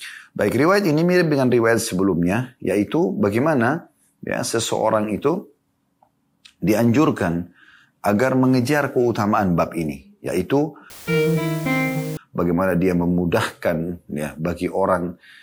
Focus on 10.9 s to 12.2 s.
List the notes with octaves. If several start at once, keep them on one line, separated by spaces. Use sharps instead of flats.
E3 A#4
D#3
E3
D#3 E4
C4
D#3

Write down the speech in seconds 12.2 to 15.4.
bagaimana dia memudahkan ya bagi orang